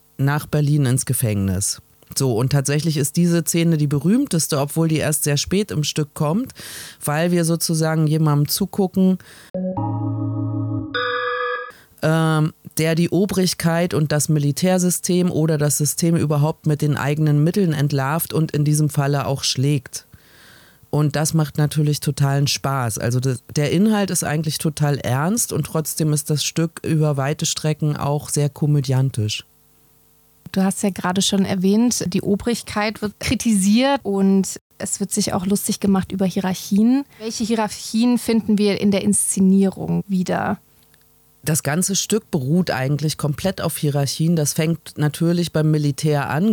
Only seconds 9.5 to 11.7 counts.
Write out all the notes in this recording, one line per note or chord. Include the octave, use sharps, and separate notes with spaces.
F#3
A2 C#4 D#4
B4 D6 D#6 G#6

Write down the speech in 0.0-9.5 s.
nach Berlin ins Gefängnis. So, und tatsächlich ist diese Szene die berühmteste, obwohl die erst sehr spät im Stück kommt, weil wir sozusagen jemandem zugucken,